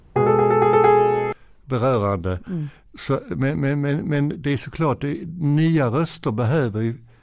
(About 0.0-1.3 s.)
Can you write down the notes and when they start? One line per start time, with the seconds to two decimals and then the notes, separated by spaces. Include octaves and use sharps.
0.16 B2 G#3 G#4
0.26 A4
0.39 G#4
0.50 A4
0.62 G#4
0.73 A4
0.84 G#4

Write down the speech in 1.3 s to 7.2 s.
berörande. Mm. Så, men, men, men, men, det är såklart, det, nya röster behöver ju